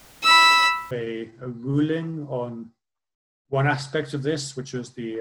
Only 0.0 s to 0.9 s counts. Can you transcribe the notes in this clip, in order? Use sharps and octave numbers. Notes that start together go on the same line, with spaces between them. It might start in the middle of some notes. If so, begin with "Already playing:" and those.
B5 E6